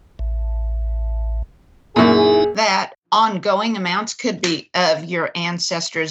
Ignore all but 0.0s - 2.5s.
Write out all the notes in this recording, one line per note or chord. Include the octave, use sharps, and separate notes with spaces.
A1
F#2 A#2 D#4 E4 G#4 E5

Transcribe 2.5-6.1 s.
that ongoing amounts could be of your ancestors